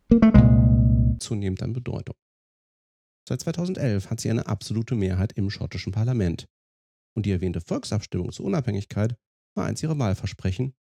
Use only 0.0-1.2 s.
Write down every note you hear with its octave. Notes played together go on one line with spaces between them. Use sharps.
A#3
A3
C2 A#2 G#3